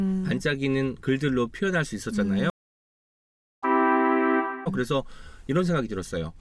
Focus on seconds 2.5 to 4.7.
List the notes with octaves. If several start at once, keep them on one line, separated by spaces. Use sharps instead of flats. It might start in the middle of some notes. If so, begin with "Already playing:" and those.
C4 E4 G4